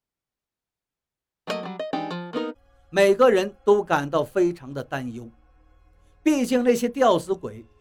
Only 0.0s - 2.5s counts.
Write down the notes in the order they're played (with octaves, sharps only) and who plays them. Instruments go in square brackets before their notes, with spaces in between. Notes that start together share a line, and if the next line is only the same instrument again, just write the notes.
[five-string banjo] F#3 A3 A#3 F#4 D#5
F#3 G3
D#5
E3 G#3 D4 D#4 G4
F3
A#3 B3 D#4 A#4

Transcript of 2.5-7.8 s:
每个人都感到非常的担忧。毕竟那些吊死鬼